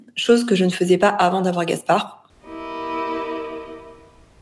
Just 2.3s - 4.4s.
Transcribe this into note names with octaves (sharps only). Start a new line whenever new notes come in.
B3 E4 G4 A#4 D#5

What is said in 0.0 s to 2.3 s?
chose que je ne faisais pas avant d'avoir Gaspard.